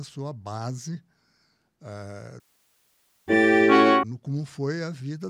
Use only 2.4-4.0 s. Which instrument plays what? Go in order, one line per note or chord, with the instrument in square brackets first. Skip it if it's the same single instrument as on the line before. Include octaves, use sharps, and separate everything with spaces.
[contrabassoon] A2 [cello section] G4 [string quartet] A6
[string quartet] C#4 F#4 C#5